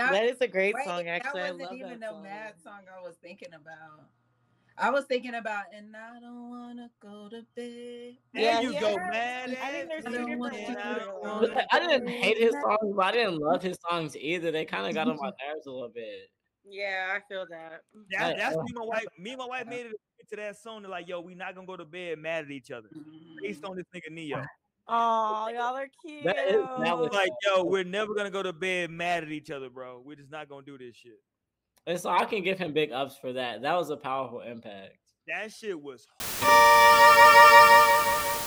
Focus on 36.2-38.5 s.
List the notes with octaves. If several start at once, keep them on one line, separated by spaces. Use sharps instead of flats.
A#4 D5